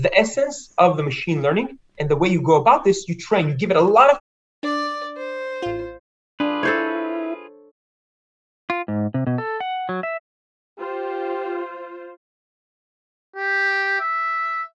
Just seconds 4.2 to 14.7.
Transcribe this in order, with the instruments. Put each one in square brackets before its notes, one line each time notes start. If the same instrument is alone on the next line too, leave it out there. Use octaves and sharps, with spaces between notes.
[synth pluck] D4 [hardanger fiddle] D5
[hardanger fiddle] C5
[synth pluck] A1 F4
[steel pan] D4 [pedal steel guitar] F4 G#4 B4
[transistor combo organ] E4 [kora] A4 C5 C#5
[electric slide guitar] F4
G#2
C3
B2
A4
F#5
F#3
E5
[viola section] F4 C5 [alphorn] G4
[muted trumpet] G4
E5